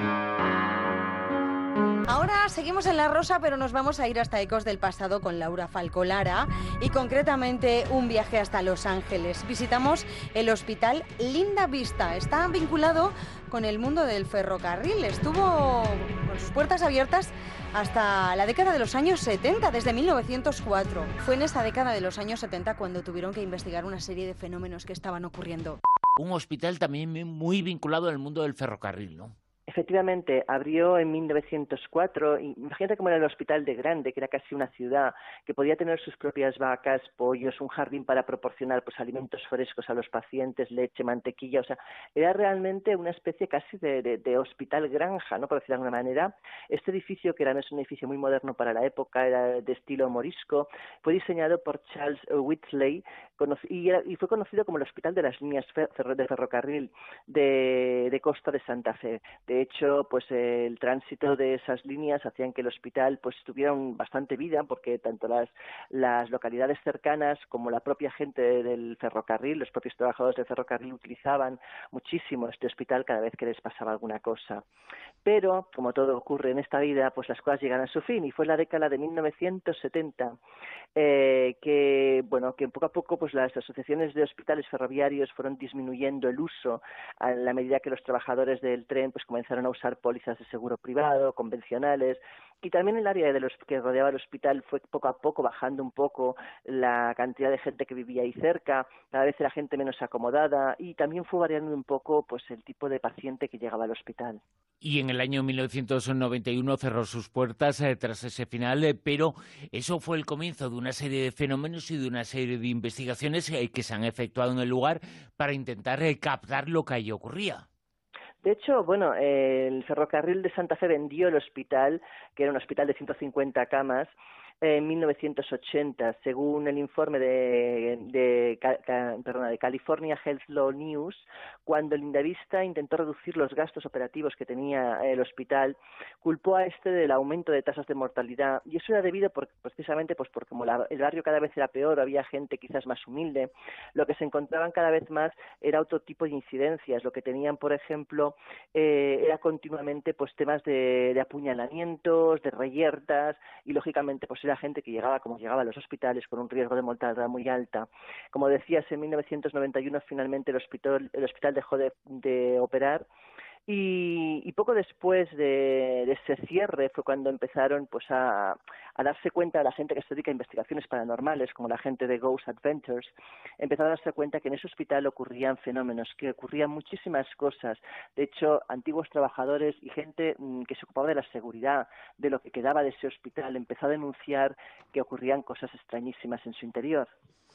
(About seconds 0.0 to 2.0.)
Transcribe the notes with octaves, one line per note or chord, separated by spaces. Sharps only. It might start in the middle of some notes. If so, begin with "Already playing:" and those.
Already playing: G#2 D4
F#2
F#2
C#4
G#3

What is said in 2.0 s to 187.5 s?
Ahora seguimos en La Rosa, pero nos vamos a ir hasta Ecos del Pasado con Laura Falcolara y concretamente un viaje hasta Los Ángeles. Visitamos el hospital Linda Vista. Está vinculado con el mundo del ferrocarril. Estuvo con sus puertas abiertas hasta la década de los años 70, desde 1904. Fue en esa década de los años 70 cuando tuvieron que investigar una serie de fenómenos que estaban ocurriendo. Un hospital también muy vinculado al mundo del ferrocarril, ¿no? Efectivamente, abrió en 1904. y Imagínate cómo era el hospital de Grande, que era casi una ciudad, que podía tener sus propias vacas, pollos, un jardín para proporcionar pues, alimentos frescos a los pacientes, leche, mantequilla. O sea, era realmente una especie casi de, de- hospital granja, ¿no? por decirlo de alguna manera. Este edificio, que era no es un edificio muy moderno para la época, era de estilo morisco, fue diseñado por Charles Whitley y, y fue conocido como el Hospital de las Líneas Fer- de Ferrocarril de, Costa de Santa Fe. De hecho, pues el tránsito de esas líneas hacían que el hospital pues tuviera bastante vida porque tanto las, las localidades cercanas como la propia gente del ferrocarril, los propios trabajadores del ferrocarril utilizaban muchísimo este hospital cada vez que les pasaba alguna cosa. Pero, como todo ocurre en esta vida, pues las cosas llegan a su fin y fue la década de 1970 eh, que, bueno, que poco a poco pues las asociaciones de hospitales ferroviarios fueron disminuyendo el uso a la medida que los trabajadores del tren pues comenzaron a usar pólizas de seguro privado, convencionales, y también el área de los que rodeaba el hospital fue poco a poco bajando un poco la cantidad de gente que vivía ahí cerca, cada vez era gente menos acomodada y también fue variando un poco pues el tipo de paciente que llegaba al hospital. Y en el año 1991 cerró sus puertas eh, tras ese final, eh, pero eso fue el comienzo de una serie de fenómenos y de una serie de investigaciones eh, que se han efectuado en el lugar para intentar captar lo que allí ocurría. De hecho, bueno, el ferrocarril de Santa Fe vendió el hospital, que era un hospital de 150 camas, en 1980, según el informe de, de, perdona, de California Health Law News, cuando el Indavista intentó reducir los gastos operativos que tenía el hospital, culpó a este del aumento de tasas de mortalidad. Y eso era debido por- precisamente pues porque como la- el barrio cada vez era peor, había gente quizás más humilde, lo que se encontraban cada vez más era otro tipo de incidencias, lo que tenían, por ejemplo, eh, era continuamente pues temas de, de apuñalamientos, de reyertas y lógicamente pues era gente que llegaba como llegaba a los hospitales con un riesgo de mortalidad muy alta. Como decías, en 1991 finalmente el hospital, el hospital dejó de, de operar Y, poco después de, ese cierre fue cuando empezaron pues a, darse cuenta la gente que se dedica a investigaciones paranormales, como la gente de Ghost Adventures, empezaron a darse cuenta que en ese hospital ocurrían fenómenos, que ocurrían muchísimas cosas. De hecho, antiguos trabajadores y gente mm, que se ocupaba de la seguridad, de lo que quedaba de ese hospital, empezó a denunciar que ocurrían cosas extrañísimas en su interior.